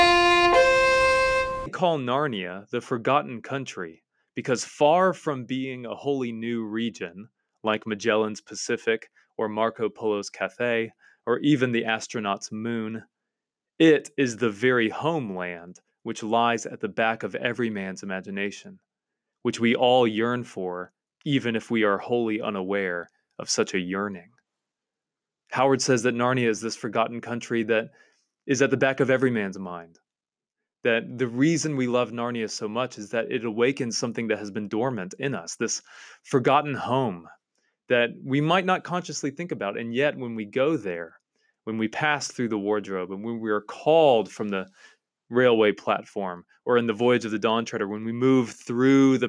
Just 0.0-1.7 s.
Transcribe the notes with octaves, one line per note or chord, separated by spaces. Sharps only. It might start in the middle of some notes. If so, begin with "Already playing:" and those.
Already playing: F4
C5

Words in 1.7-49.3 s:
call Narnia the forgotten country because far from being a wholly new region, like Magellan's Pacific or Marco Polo's Cathay, or even the astronaut's moon, it is the very homeland which lies at the back of every man's imagination, which we all yearn for, even if we are wholly unaware of such a yearning. Howard says that Narnia is this forgotten country that is at the back of every man's mind, that the reason we love Narnia so much is that it awakens something that has been dormant in us, this forgotten home that we might not consciously think about. And yet, when we go there, when we pass through the wardrobe and when we are called from the railway platform, or in the Voyage of the Dawn Treader, when we move through the